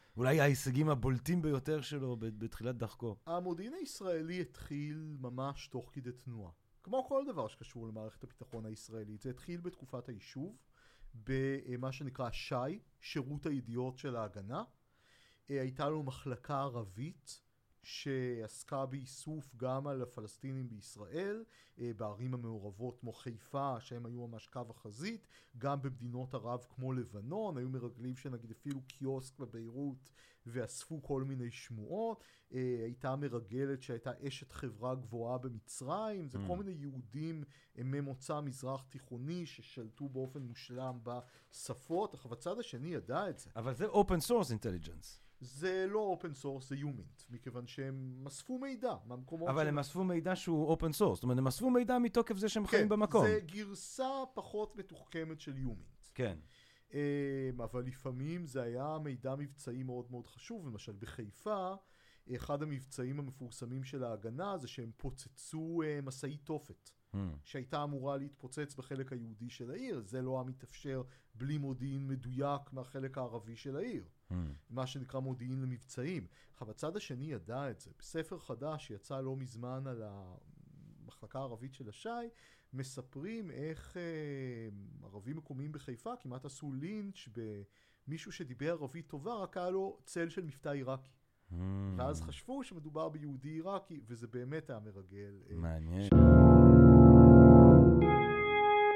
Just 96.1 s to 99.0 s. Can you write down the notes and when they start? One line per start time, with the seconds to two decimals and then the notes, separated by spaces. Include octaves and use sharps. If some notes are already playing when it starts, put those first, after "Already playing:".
96.12 D#2 A#2 C#3 E3 F3
98.02 G#4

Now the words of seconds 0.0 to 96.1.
אולי ההישגים הבולטים ביותר שלו בתחילת דרכו. המודיעין הישראלי התחיל ממש תוך כדי תנועה. כמו כל דבר שקשור למערכת הביטחון הישראלית, זה התחיל בתקופת היישוב, במה שנקרא ש"י, שירות הידיעות של ההגנה. אה, הייתה לו מחלקה ערבית שעסקה באיסוף גם על הפלסטינים בישראל, אה, בערים המעורבות כמו חיפה, שהם היו ממש קו החזית, גם במדינות ערב כמו לבנון, היו מרגלים שנגיד הפעילו קיוסק בביירות ואספו כל מיני שמועות. אה, הייתה מרגלת שהייתה אשת חברה גבוהה במצרים, זה Mm. כל מיני יהודים אה, ממוצא מזרח תיכוני ששלטו באופן מושלם בשפות, אך בצד השני ידע את זה. אבל זה open source intelligence. זה לא open source, זה יומינט, מכיוון שהם אספו מידע מהמקומות אבל הם אספו מידע שהוא open source. זאת אומרת, הם אספו מידע מתוקף זה שהם חיים כן, במקום. זה גרסה פחות מתוחכמת של יומינט. כן. אמ, אבל לפעמים זה היה מידע מבצעי מאוד מאוד חשוב, למשל בחיפה, אחד המבצעים המפורסמים של ההגנה זה שהם פוצצו אה, משאית תופת. Hmm. שהייתה אמורה להתפוצץ בחלק היהודי של העיר, זה לא היה מתאפשר בלי מודיעין מדויק מהחלק הערבי של העיר, Hmm. מה שנקרא מודיעין למבצעים. אך בצד השני ידע את זה. בספר חדש שיצא לא מזמן על המחלקה הערבית של הש"י, מספרים איך אה, ערבים מקומיים בחיפה כמעט עשו לינץ' במישהו שדיבר ערבית טובה, רק היה לו צל של מבטא עיראקי. Hmm. ואז חשבו שמדובר ביהודי עיראקי, וזה באמת היה מרגל אה, מעניין.